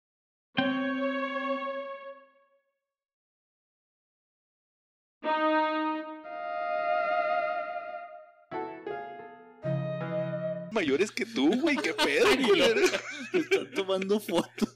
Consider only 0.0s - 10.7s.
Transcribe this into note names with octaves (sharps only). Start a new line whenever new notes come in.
C4 C#5 G5
D#4
D#5 F5
B3 E4 F#4 A4
G#4 F5
A4
C#3 F3 E4 D#5
E3 F6 C7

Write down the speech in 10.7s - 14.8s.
mayores que tú, güey, qué pedo, culero. Te están tomando fotos.